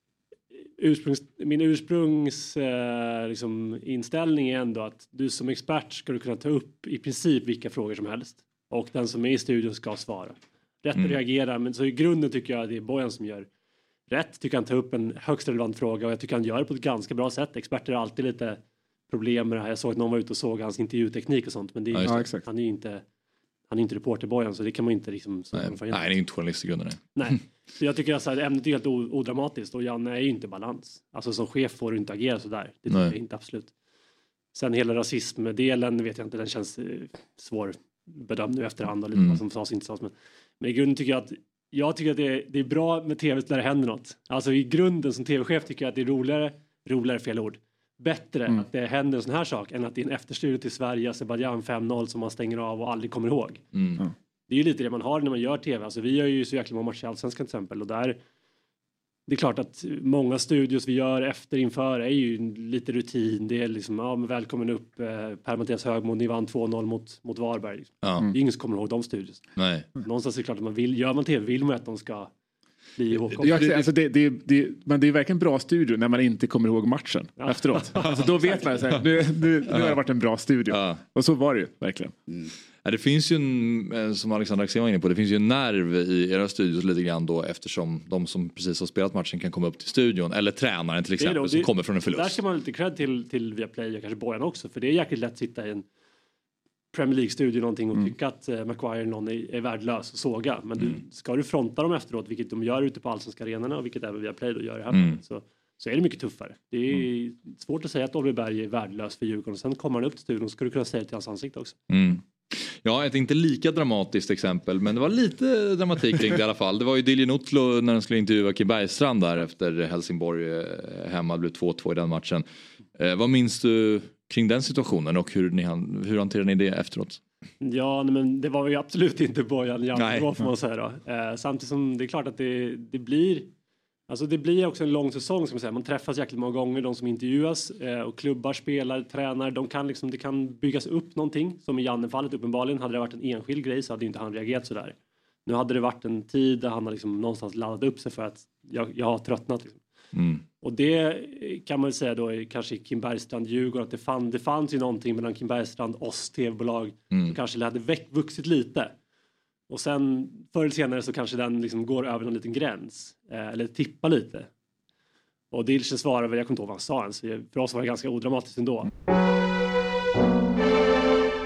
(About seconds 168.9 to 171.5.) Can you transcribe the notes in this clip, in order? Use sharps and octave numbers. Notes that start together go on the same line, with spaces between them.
F#3 G#4 B4
B1 F#3 A#3
C4 A4 D5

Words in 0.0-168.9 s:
Ursprungs, min ursprungs eh, liksom, inställning är ändå att du som expert ska du kunna ta upp i princip vilka frågor som helst. Och den som är i studion ska svara. Rätt att reagera, men så i grunden tycker jag att det är Bojan som gör rätt. Tycker han tar upp en högst relevant fråga och jag tycker han gör det på ett ganska bra sätt. Experter har alltid lite problem med det här. Jag såg att någon var ute och såg hans intervjuteknik och sånt. Men det är, Ja, han är ju inte han är inte reporter Bojan så det kan man inte liksom Nej, nej, det är inte journalist i grunden. Nej. Nej. Så jag tycker att så här, ämnet är helt odramatiskt och Janne är ju inte balans. Alltså som chef får du inte agera sådär. Det tycker Nej. jag inte absolut. Sen hela rasismdelen vet jag inte, den känns eh, svår bedömd nu i efterhand och lite Mm. vad som sades och inte sades. Men, men i grunden tycker jag att jag tycker att det är, det är bra med tv när det händer något. Alltså i grunden som tv-chef tycker jag att det är roligare, roligare fel ord, bättre Mm. att det händer en sån här sak än att det är en efterstudio till Sverige, Azerbajdzjan 5-0 som man stänger av och aldrig kommer ihåg. Mm. Det är ju lite det man har när man gör tv. Alltså vi gör ju så jäkla många matcher i Allsvenskan till exempel och där det är klart att många studios vi gör efter inför är ju lite rutin. Det är liksom, ja men välkommen upp eh, Per-Mattias Högmo, ni vann 2-0 mot, mot Varberg. Liksom. Ja, Det är ingen som kommer ihåg de studios. nej. Någonstans är det klart att man vill, gör man tv vill man att de ska bli ihågkomna. Ja, exakt. alltså det, det, det, men det är verkligen bra studio när man inte kommer ihåg matchen efteråt. Alltså då vet man så här, nu, nu, nu har det varit en bra studio. Ja. Och så var det ju verkligen. Ja, det finns ju en, eh, som Alexander Axén var inne på, det finns ju en nerv i era studios lite grann då eftersom de som precis har spelat matchen kan komma upp till studion. Eller tränaren till exempel då- som det- kommer från en Där förlust. ska man ha lite cred till, till Viaplay och kanske Bojan också. För det är jäkligt lätt att sitta i en Premier League-studio någonting och tycka att eh, Maguire någon är, är värdelös och såga. Men du, ska du fronta dem efteråt, vilket de gör ute på allsvenska arenorna och vilket även Viaplay då gör det här fallet, så, så är det mycket tuffare. Det är svårt att säga att Oliver Berg är värdelös för Djurgården. Sen kommer han upp till studion och ska du kunna säga det till hans ansikte också. Mm. Ja, ett inte lika dramatiskt exempel men det var lite dramatik kring det i alla fall. Det var ju Diljen Otlo när de skulle intervjua Kim Bergstrand där efter Helsingborg eh, hemma. Det blev 2-2 i den matchen. Eh, vad minns du kring den situationen och hur, ni, hur hanterade ni det efteråt? Ja, men det var ju absolut inte Bojan. Janko får man säga då. Eh, samtidigt som det är klart att det, det blir Alltså det blir också en lång säsong som man säger. Man träffas jäkligt många gånger, de som intervjuas eh, och klubbar, spelare, tränare. De kan liksom, det kan byggas upp någonting. Som i Janne-fallet uppenbarligen. Hade det varit en enskild grej så hade inte han reagerat sådär. Nu hade det varit en tid där han har liksom någonstans laddat upp sig för att jag, jag har tröttnat. Liksom. Mm. Och det kan man säga då kanske Kim Bergstrand Djurgården att det, fann, det fanns ju någonting mellan Kim Bergstrand oss tv-bolag som kanske hade väck, vuxit lite. Och sen förr eller senare så kanske den liksom går över någon liten gräns eh, eller tippar lite. Och Dilchen svarar väl, jag kommer inte ihåg vad han sa ens, för oss var det ganska odramatiskt ändå.